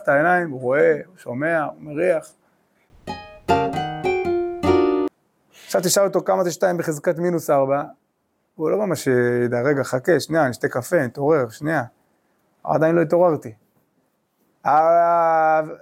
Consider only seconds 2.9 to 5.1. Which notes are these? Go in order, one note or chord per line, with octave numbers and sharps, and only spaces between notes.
D#5 G#5
C#3 G3 A#4 D5 F5 A5
D#3 F#5
F#4 G#4 G5
F4
D4 D#4 F4 F#4 A#4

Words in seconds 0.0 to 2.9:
את העיניים, הוא רואה, הוא שומע, הוא מריח,